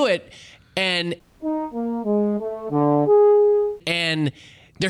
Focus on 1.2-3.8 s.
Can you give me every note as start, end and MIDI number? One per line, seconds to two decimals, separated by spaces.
1.43 1.67 63
1.73 2.00 58
2.05 2.40 56
2.40 2.69 57
2.70 3.06 50
3.07 3.72 68